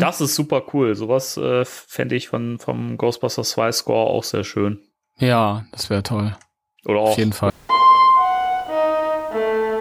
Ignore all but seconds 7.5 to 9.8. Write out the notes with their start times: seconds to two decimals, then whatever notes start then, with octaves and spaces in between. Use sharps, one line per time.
7.70 C6
8.18 F#5
8.70 D#4
9.32 A3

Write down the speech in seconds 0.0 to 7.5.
Das ist super cool. Sowas äh, fände ich von, vom Ghostbusters 2 Score auch sehr schön. Ja, das wäre toll. Oder auch, jeden Fall.